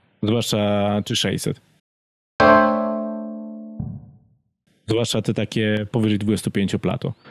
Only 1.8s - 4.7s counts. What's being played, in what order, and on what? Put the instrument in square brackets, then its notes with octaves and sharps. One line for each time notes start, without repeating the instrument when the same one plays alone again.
[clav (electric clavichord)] A3 D4 C5 C#5 E5 G5